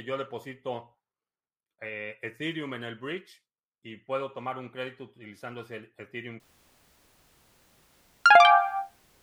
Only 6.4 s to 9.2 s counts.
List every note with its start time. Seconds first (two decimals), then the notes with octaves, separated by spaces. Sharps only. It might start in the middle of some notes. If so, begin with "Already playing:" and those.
8.26 F6
8.30 G#5
8.35 F5
8.40 D6
8.45 G5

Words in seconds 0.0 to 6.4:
yo deposito eh, Ethereum en el bridge y puedo tomar un crédito utilizando ese Ethereum